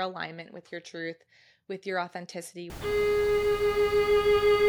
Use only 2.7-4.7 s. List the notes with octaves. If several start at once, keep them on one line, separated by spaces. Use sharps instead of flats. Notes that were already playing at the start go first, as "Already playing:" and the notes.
G#4